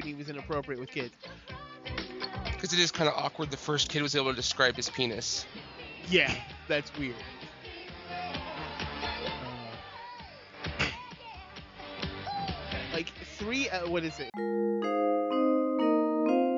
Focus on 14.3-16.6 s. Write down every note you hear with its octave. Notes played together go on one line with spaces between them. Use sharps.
G#3 F4 A#4
D#4 G#4 C5 F5
C4 D#4 C5 D#5
A#3 D#4 A#4 D#5
C4 F4 C5 F5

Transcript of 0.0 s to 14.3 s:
and He was inappropriate with kids. Because it is kind of awkward. The first kid was able to describe his penis. Yeah, that's weird. like three, uh, what is it?